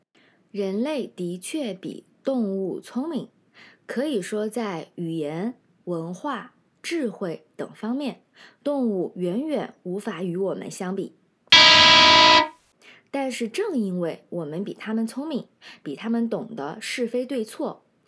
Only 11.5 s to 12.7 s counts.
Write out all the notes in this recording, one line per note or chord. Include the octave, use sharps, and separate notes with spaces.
D#4 E4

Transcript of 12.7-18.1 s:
但是，正因为我们比他们聪明，比他们懂得是非对错，